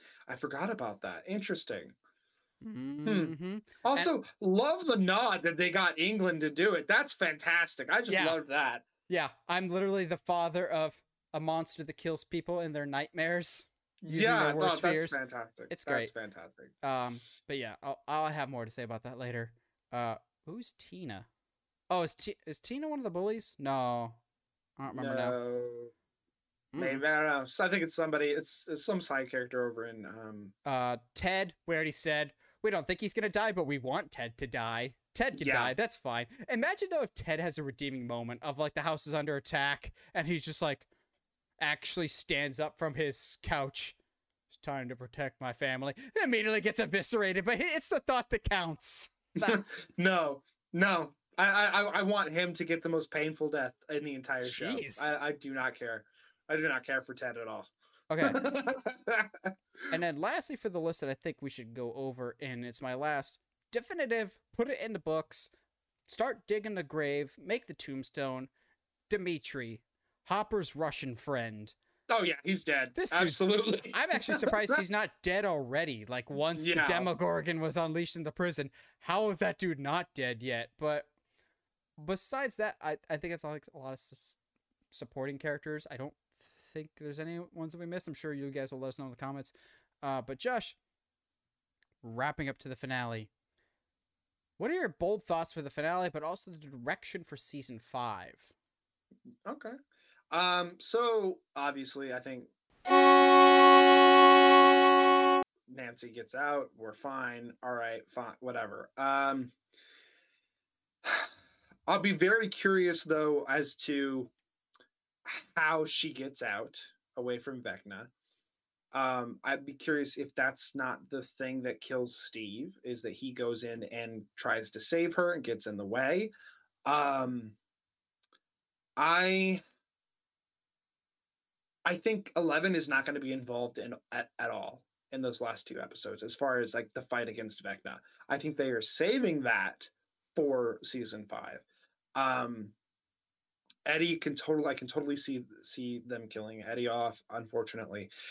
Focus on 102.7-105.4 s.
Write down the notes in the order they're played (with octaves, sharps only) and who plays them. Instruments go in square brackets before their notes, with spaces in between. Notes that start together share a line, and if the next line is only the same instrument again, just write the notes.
[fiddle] C#4 F#4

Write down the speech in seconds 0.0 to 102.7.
i forgot about that interesting hmm also love the nod that they got Englund to do it that's fantastic i just Yeah. loved that Yeah, I'm literally the father of a monster that kills people in their nightmares. yeah, their no, that's fantastic. It's That's fantastic. Um, but yeah, I'll, I'll have more to say about that later. Uh, who's Tina? Oh, is T- is Tina one of the bullies? No, I don't remember now. No, Mm. I don't know. So I think it's somebody. It's, it's some side character over in. Um, Uh, Ted, we already said we don't think he's gonna die, but we want Ted to die. Ted can Yeah. die. That's fine. Imagine though if Ted has a redeeming moment of like the house is under attack and he's just like actually stands up from his couch. It's time to protect my family. Then immediately gets eviscerated, but it's the thought that counts. No, no. I, I I want him to get the most painful death in the entire show. I, I do not care. I do not care for Ted at all. okay. And then lastly for the list that I think we should go over, and it's my last definitive, put it in the books. start digging the grave, make the tombstone. Dimitri, Hopper's Russian friend. Oh yeah, he's dead. This absolutely. I'm actually surprised he's not dead already. Like once Yeah. the Demogorgon was unleashed in the prison, how is that dude not dead yet? But besides that, I I think it's like a lot of s- supporting characters. I don't think there's any ones that we missed. I'm sure you guys will let us know in the comments. Uh, but Josh, wrapping up to the finale. What are your bold thoughts for the finale, but also the direction for season five? Okay. Um, so obviously I think